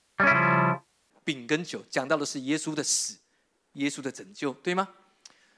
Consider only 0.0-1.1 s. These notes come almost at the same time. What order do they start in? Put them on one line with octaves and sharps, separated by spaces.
G3 C#4 E4 C#3 F3